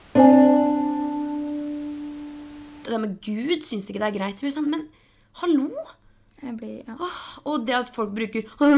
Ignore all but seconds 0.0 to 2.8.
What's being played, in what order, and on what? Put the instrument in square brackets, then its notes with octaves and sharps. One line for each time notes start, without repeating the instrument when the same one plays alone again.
[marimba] C4 C5 G#5 [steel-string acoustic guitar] D4